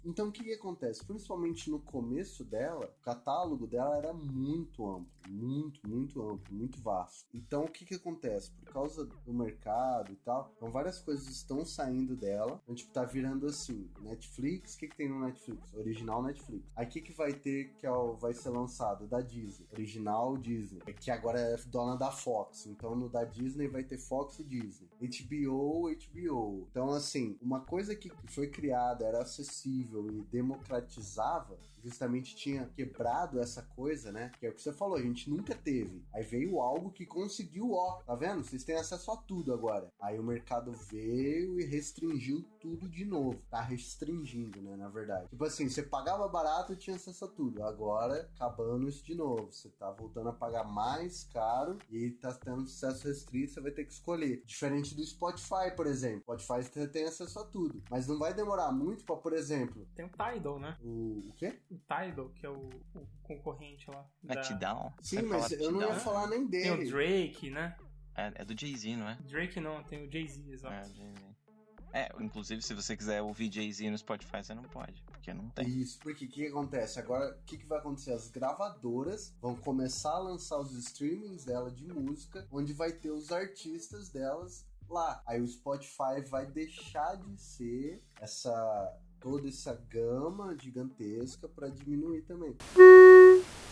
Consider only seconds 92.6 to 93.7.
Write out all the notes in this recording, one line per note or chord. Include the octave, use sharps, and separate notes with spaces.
F#4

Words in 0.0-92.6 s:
Então o que, que acontece? Principalmente no começo dela, o catálogo dela era muito amplo, muito, muito amplo, muito vasto. Então o que, que acontece? Por causa do mercado e tal, então várias coisas estão saindo dela. Então, tipo, tá virando assim, Netflix, o que, que tem no Netflix? Original Netflix. Aí o que, que vai ter que é vai ser lançado? Da Disney. Original Disney. É que agora é dona da Fox. Então no da Disney vai ter Fox e Disney. HBO, HBO. Então, assim, uma coisa que foi criada, era acessível e democratizava, justamente tinha quebrado essa coisa, né? Que é o que você falou, a gente nunca teve. Aí veio algo que conseguiu, ó, tá vendo? Vocês têm acesso a tudo agora. Aí o mercado veio e restringiu tudo de novo. Tá restringindo, né? Na verdade. Tipo assim, você pagava barato e tinha acesso a tudo. Agora, acabando isso de novo. Você tá voltando a pagar mais caro e tá tendo acesso restrito, você vai ter que escolher. Diferente do Spotify, por exemplo. Spotify você tem acesso a tudo. Mas não vai demorar muito pra, por exemplo, Tem o Tidal, né? o, o quê? O Tidal, que é o, o concorrente lá. É da- T-Down? Sim, Vai mas eu não ia falar nem Tem o dele. Drake, né? É, é do Jay-Z, não é? Drake não, tem o Jay-Z, É, exato. Jay-Z. É, inclusive se você quiser ouvir Jay-Z no Spotify, você não pode, porque não tem. Isso, porque o que, acontece? Agora, o que, que vai acontecer? As gravadoras vão começar a lançar os streamings dela de música, onde vai ter os artistas delas lá. Aí o Spotify vai deixar de ser essa toda essa gama gigantesca para diminuir também.